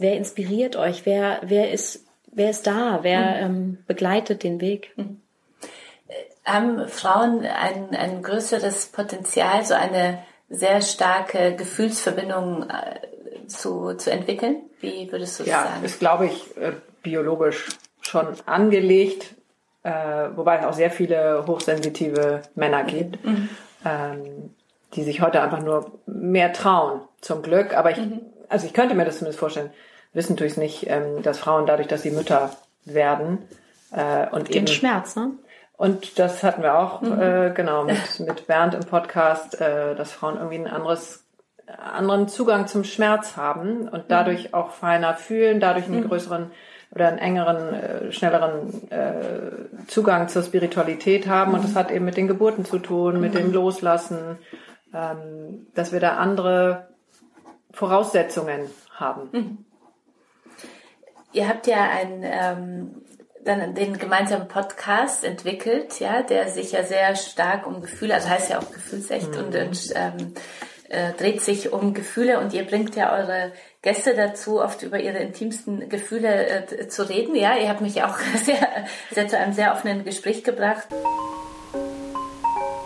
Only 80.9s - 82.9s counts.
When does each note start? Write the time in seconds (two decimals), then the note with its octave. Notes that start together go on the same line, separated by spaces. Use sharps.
80.91 D#4 A#4 C#5
81.05 A#5
81.18 C6
81.33 C#6
81.74 C#4 G4 C#5
82.15 C6
82.44 A#5
82.56 G4 C#5 G#5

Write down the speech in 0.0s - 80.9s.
wer inspiriert euch, wer, wer ist wer ist da? Wer mhm. ähm, begleitet den Weg? Haben Frauen ein, ein größeres Potenzial, so eine sehr starke Gefühlsverbindung äh, zu, zu entwickeln? Wie würdest du ja, sagen? Ja, ist, glaube ich, äh, biologisch schon angelegt, äh, wobei es auch sehr viele hochsensitive Männer gibt, mhm. ähm, die sich heute einfach nur mehr trauen, zum Glück. Aber ich, mhm. also ich könnte mir das zumindest vorstellen, wissen tue ich nicht, ähm, dass Frauen dadurch, dass sie Mütter werden äh, und Den eben Schmerz, ne? Und das hatten wir auch mhm. äh, genau mit, mit Bernd im Podcast, äh, dass Frauen irgendwie ein anderes anderen Zugang zum Schmerz haben und mhm. dadurch auch feiner fühlen, dadurch einen mhm. größeren oder einen engeren, äh, schnelleren äh, Zugang zur Spiritualität haben. Und das mhm. hat eben mit den Geburten zu tun, mit dem Loslassen, ähm, dass wir da andere Voraussetzungen haben. Ihr habt ja einen, ähm, dann den gemeinsamen Podcast entwickelt, ja, der sich ja sehr stark um Gefühle, also heißt ja auch Gefühlsecht mhm. und, und ähm, äh, dreht sich um Gefühle und ihr bringt ja eure Gäste dazu, oft über ihre intimsten Gefühle äh, zu reden. Ja, ihr habt mich auch sehr, sehr zu einem sehr offenen Gespräch gebracht.